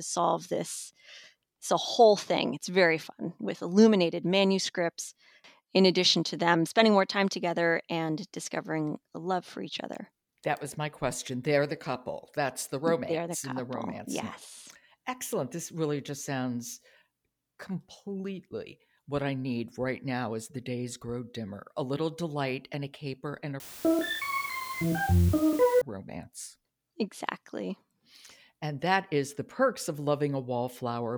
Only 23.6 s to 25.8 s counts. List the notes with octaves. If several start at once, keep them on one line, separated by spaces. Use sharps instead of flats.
E4
A6
C#6
C6
E3
G5
F2
D#4
B4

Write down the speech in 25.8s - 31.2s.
romance. Exactly. And that is The Perks of Loving a Wallflower